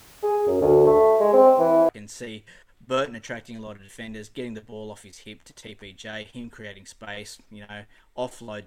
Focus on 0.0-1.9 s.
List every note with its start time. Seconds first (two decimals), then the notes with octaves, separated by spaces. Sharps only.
0.23 G#4
0.47 F#2
0.61 D2
0.87 A3
1.20 G#3
1.33 C4
1.59 E3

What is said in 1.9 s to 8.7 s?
can see Burton attracting a lot of defenders, getting the ball off his hip to TPJ, him creating space, you know, offload